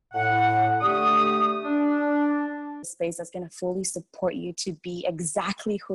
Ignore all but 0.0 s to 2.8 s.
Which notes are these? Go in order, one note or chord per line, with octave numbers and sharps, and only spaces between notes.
A2 F#5
D3 A3 G4 D#6
D4